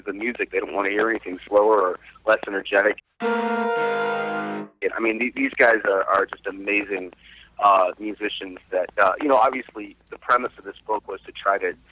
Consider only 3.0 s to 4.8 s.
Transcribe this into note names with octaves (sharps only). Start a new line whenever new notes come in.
A3 A#3 A#4 B4 F5
D#3 G#3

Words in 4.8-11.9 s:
And I mean, these, these guys are, are just amazing uh, musicians that uh, you know. Obviously, the premise of this book was to try to